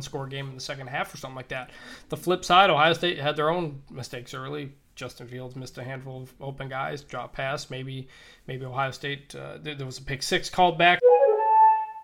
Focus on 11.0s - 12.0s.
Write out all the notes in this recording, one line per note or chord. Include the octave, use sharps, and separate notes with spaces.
B4
G#5
C#5
A4
A5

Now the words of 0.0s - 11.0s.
score game in the second half or something like that. The flip side, Ohio State had their own mistakes early. Justin Fields missed a handful of open guys, drop pass. Maybe, maybe Ohio State uh, there, there was a pick six called back.